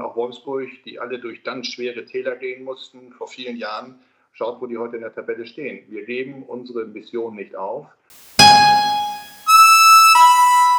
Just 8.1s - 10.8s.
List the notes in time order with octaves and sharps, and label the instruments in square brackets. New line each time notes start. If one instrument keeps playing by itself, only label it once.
[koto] G#5
[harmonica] E6
B5